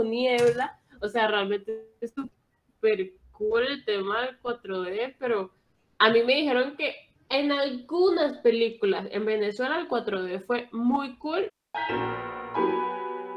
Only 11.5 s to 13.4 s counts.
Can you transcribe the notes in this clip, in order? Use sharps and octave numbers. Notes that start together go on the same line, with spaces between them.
G#5 A#5 G6 B6
A#1 B3 F#4 A#4 E7
F#3 B3 G4 G#5 B5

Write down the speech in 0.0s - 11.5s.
niebla, o sea, realmente es súper cool el tema del 4D, pero a mí me dijeron que en algunas películas en Venezuela el 4D fue muy cool.